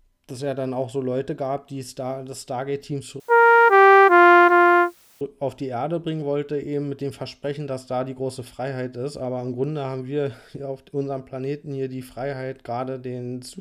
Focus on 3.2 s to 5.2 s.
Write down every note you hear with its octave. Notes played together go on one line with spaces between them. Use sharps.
A#4
G4
F4
F4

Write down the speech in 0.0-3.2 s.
dass er dann auch so Leute gab, die Star, das Stargate-Team